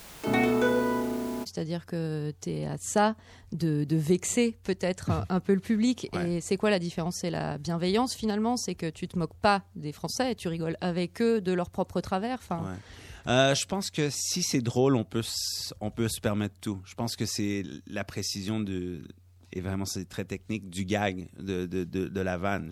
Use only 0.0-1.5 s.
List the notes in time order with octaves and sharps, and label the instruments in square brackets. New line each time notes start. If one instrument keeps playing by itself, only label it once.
[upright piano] C#2 B2 A3 [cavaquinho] A4
[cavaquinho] F#4
A4
B4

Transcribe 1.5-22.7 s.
C'est-à-dire que tu es à ça de, de vexer peut-être un, un peu le public. Ouais. Et c'est quoi la différence? C'est la bienveillance finalement? C'est que tu te moques pas des Français, tu rigoles avec eux de leur propre travers? Enfin, Ouais. Euh, je pense que si c'est drôle, on peut on peut se permettre tout. Je pense que c'est la précision de et vraiment c'est très technique du gag de de de, de la vanne.